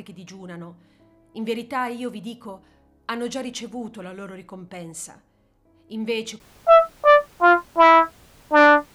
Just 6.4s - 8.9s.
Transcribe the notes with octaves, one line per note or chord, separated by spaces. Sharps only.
E5
D5
F4
E4
D4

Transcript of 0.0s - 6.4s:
che digiunano. In verità io vi dico, hanno già ricevuto la loro ricompensa. Invece,